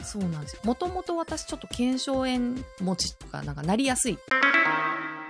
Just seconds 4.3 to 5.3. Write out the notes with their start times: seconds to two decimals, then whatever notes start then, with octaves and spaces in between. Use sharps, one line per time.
4.31 C4
4.43 C#4
4.54 E4
4.65 D#3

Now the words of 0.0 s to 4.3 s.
そうなんですよもともと私ちょっと腱鞘炎持ちとかなんかなりやすい。